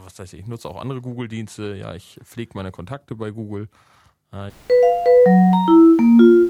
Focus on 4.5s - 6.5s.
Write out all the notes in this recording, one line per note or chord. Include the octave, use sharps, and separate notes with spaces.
B4
F5
B4
F#3
A#5
E4
A#3
F4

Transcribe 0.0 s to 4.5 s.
was heißt ich, ich nutze auch andere Google-Dienste. Ja, ich pflege meine Kontakte bei Google. Äh,